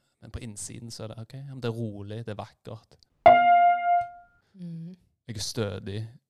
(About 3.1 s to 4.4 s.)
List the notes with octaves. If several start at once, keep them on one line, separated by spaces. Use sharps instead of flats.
F5